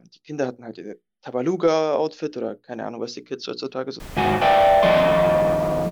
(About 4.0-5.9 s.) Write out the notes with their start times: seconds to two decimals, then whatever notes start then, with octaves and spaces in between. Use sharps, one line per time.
4.17 D#2 G#2 F#4 G#5
4.41 B4 D5 E5 G5
4.83 D#2 F3 A4 D#5 C6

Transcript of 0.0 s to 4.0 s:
Und die Kinder hatten halt ihre Tabaluga-Outfit oder keine Ahnung, was die Kids heutzutage so